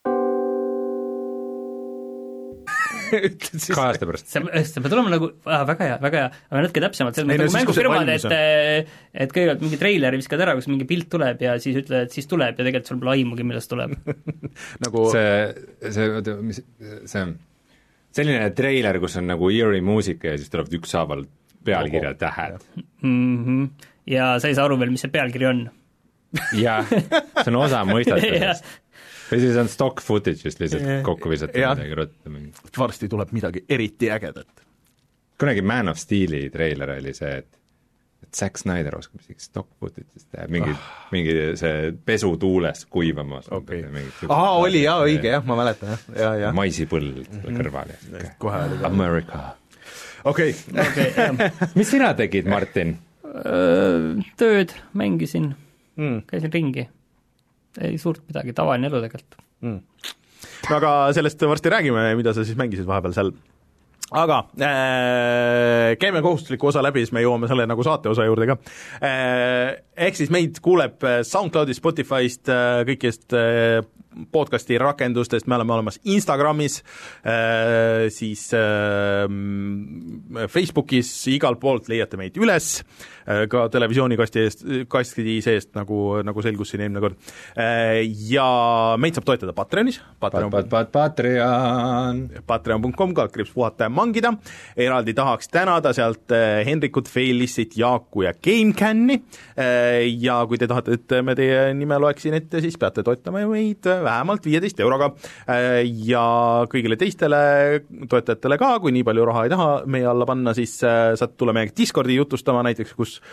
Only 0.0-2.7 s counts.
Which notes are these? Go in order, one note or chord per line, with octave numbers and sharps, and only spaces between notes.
B3 D4 G4 C5 F#5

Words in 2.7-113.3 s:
Kahe aasta pärast. see, see peab olema nagu ah,, väga hea, väga hea, aga natuke täpsemalt, selles mõttes nagu mängufirmad, et et kõigepealt mingi treileri viskad ära, kus mingi pilt tuleb ja siis ütled, et siis tuleb ja tegelikult sul pole aimugi, millest tuleb. Nagu see, see, oota, mis, see selline treiler, kus on nagu eerie muusika ja siis tulevad ükshaaval pealkirja tähed. Mm. -hmm. ja sa ei saa aru veel, mis see pealkiri on jah, see on osa mõistatusest või siis on stock footage'ist lihtsalt kokku visatud midagi ruttu. varsti tuleb midagi eriti ägedat. kunagi Man of Steel'i treiler oli see, et et Zack Snyder oskab isegi stock footage'ist teha, mingi ah., mingi see pesu tuules kuivamas okay., aa, oli jaa, õige jah, ma mäletan jah, ja, ja maisipõld mm -hmm. kõrval ja sihuke kohe oli ka America. okei okei, mis sina tegid, Martin? tööd, mängisin mm., käisin ringi. ei suurt midagi, tavaline elu tegelikult. mm. no aga sellest varsti räägime, mida sa siis mängisid vahepeal seal aga äh, käime kohustusliku osa läbi, siis me jõuame selle nagu saate osa juurde ka äh,. Ehk siis meid kuuleb SoundCloudist, Spotify'st äh,, kõikidest äh, podcasti rakendustest, me oleme olemas Instagramis äh,, siis äh, Facebookis, igalt poolt leiate meid üles äh,, ka televisioonikasti eest, kasti seest, nagu, nagu selgus siin eelmine kord äh,. Ja meid saab toetada Patreonis, Patreon Pat-, pat-, Patreon. patreon.com, kaldkriips puhata ja mangida, eraldi tahaks tänada sealt Henrikut, Felissit, Jaaku ja GameCami ja kui te tahate, et me teie nime loeksin ette, siis peate toetama meid vähemalt viieteist euroga äh, ja kõigile teistele toetajatele ka, kui nii palju raha ei taha meie alla panna, siis saad tulla meiega Discordi jutustama näiteks, kus